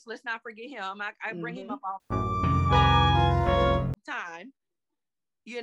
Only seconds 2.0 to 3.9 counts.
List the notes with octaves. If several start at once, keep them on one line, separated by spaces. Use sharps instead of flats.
A1 F#2 D6
F2 C3 D#3
C2 B4 G#5 A#5
F4
F1 F#2 C#5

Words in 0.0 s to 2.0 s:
let's not forget him i, I bring mm-hmm. him up all